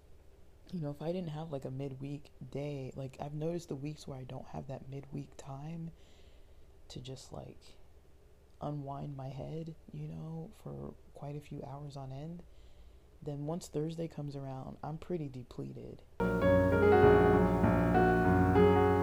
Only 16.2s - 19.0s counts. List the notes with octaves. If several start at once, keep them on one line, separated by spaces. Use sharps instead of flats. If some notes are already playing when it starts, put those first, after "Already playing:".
Already playing: A#1 F#3 A#4
F#2 C#5
G#3 A#4
G#4
F#4
A#1 G#4
F#3
A#1
A#3 F#4
F#2
F#3 G#4
F#4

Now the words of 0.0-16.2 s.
you know, if I didn't have like a midweek day, like I've noticed the weeks where I don't have that midweek time to just like unwind my head, you know, for quite a few hours on end then once Thursday comes around, I'm pretty depleted.